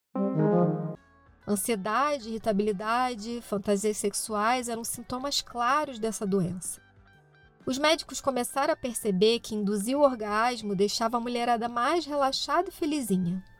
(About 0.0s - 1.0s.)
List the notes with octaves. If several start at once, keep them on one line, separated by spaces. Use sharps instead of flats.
G3 C4
D#3
G#3
F3
D#3